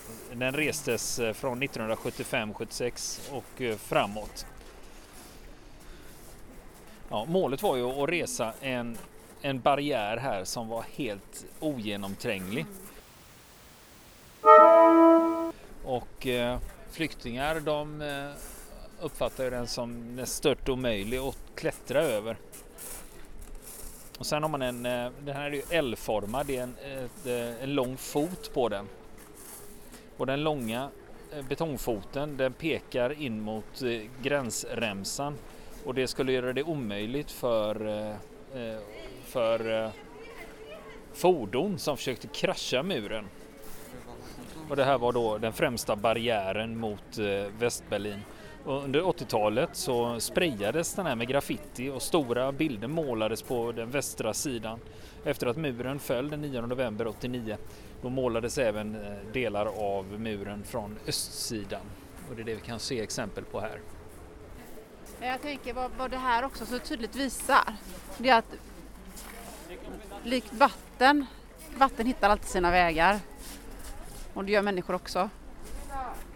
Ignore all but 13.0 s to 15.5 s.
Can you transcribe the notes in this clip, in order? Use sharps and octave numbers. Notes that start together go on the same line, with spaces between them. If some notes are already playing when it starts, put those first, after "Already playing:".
A4 D#5
E4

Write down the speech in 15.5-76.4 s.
Och eh, flyktingar de eh, uppfattar den som stört omöjlig att klättra över. Och sen har man en, eh, den här är ju L-formad, det är en, ett, eh, en lång fot på den. Och den långa eh, betongfoten den pekar in mot eh, gränsremsan och det skulle göra det omöjligt för för fordon som försökte krascha muren. Och det här var då den främsta barriären mot eh, Västberlin. Och under 80-talet så sprayades den här med graffiti och stora bilder målades på den västra sidan. Efter att muren föll den 9 november 89 då målades även eh, delar av muren från östsidan. Och det är det vi kan se exempel på här. Jag tänker vad, vad det här också så tydligt visar det är att likt vatten, vatten hittar alltid sina vägar. Och det gör människor också.